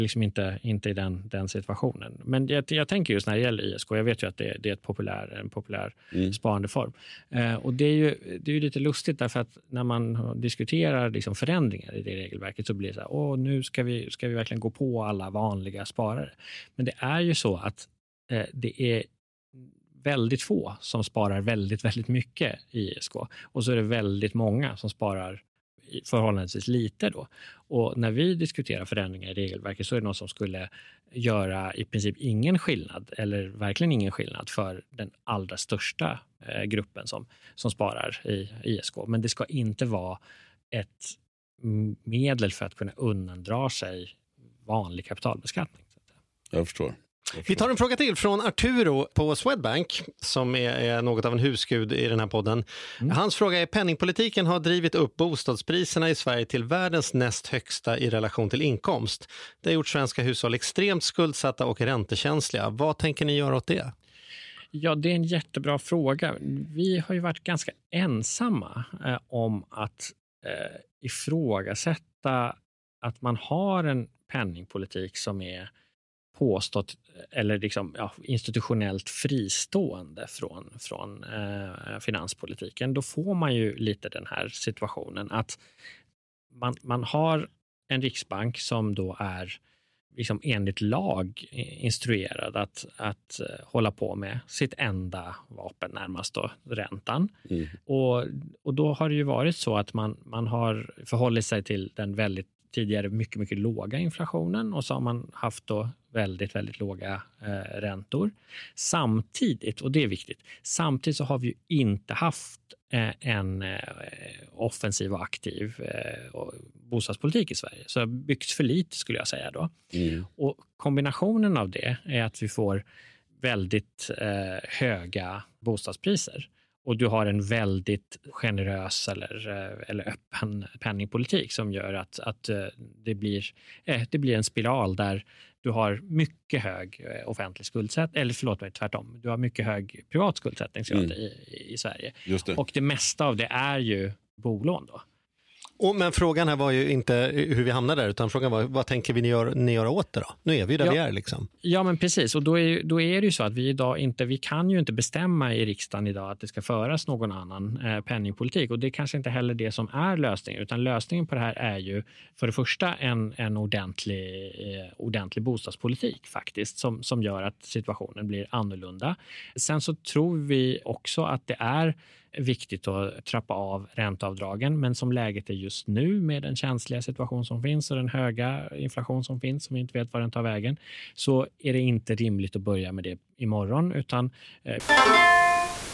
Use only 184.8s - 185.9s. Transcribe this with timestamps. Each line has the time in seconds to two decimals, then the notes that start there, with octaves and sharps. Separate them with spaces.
184.89 D4
184.97 C4
185.05 A3
185.13 F4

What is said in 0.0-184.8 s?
liksom inte, inte i den, den situationen. Men jag, jag tänker just när det gäller ISK, jag vet ju att det, det är ett populär, en populär mm. sparandeform. Och det är ju det är ju lite lustigt därför att när när man diskuterar liksom förändringar i det regelverket så blir det så här, åh, nu ska vi, ska vi verkligen gå på alla vanliga sparare. Men det är ju så att eh, det är väldigt få som sparar väldigt, väldigt mycket i ISK och så är det väldigt många som sparar förhållandevis lite. Då. Och när vi diskuterar förändringar i regelverket så är det något som skulle göra i princip ingen skillnad, eller verkligen ingen skillnad för den allra största gruppen som, som sparar i ISK. Men det ska inte vara ett medel för att kunna undandra sig vanlig kapitalbeskattning. Jag förstår. Vi tar en fråga till från Arturo på Swedbank, som är, är något av en husgud i den här podden. Mm. Hans fråga är, penningpolitiken har drivit upp bostadspriserna i Sverige till världens näst högsta i relation till inkomst. Det har gjort svenska hushåll extremt skuldsatta och räntekänsliga. Vad tänker ni göra åt det? Ja, det är en jättebra fråga. Vi har ju varit ganska ensamma eh, om att eh, ifrågasätta att man har en penningpolitik som är påstått eller liksom, ja, institutionellt fristående från, från eh, finanspolitiken, då får man ju lite den här situationen att man, man har en riksbank som då är liksom enligt lag instruerad att, att eh, hålla på med sitt enda vapen, närmast då räntan. Mm. Och, och då har det ju varit så att man, man har förhållit sig till den väldigt tidigare mycket, mycket låga inflationen och så har man haft då väldigt, väldigt låga eh, räntor. Samtidigt, och det är viktigt, samtidigt så har vi ju inte haft eh, en eh, offensiv och aktiv eh, bostadspolitik i Sverige. Så det har byggts för lite skulle jag säga då. Mm. Och kombinationen av det är att vi får väldigt eh, höga bostadspriser och du har en väldigt generös eller, eh, eller öppen penningpolitik som gör att, att eh, det, blir, eh, det blir en spiral där du har mycket hög offentlig skuldsättning, eller förlåt mig, tvärtom. Du har mycket hög privat skuldsättningsgrad mm. i, i Sverige. Det. Och det mesta av det är ju bolån. Då. Och, men frågan här var ju inte hur vi hamnade där, utan frågan var vad tänker vi ni, gör, ni göra åt det då? Nu är vi där ja, vi är. Liksom. Ja, men precis. Och då är, då är det ju så att vi idag inte, vi kan ju inte bestämma i riksdagen idag att det ska föras någon annan eh, penningpolitik. Och det är kanske inte heller det som är lösningen, utan lösningen på det här är ju för det första en, en ordentlig, eh, ordentlig bostadspolitik faktiskt, som, som gör att situationen blir annorlunda. Sen så tror vi också att det är viktigt att trappa av ränteavdragen. Men som läget är just nu med den känsliga situation som finns och den höga inflation som finns, som vi inte vet var den tar vägen, så är det inte rimligt att börja med det imorgon, utan eh,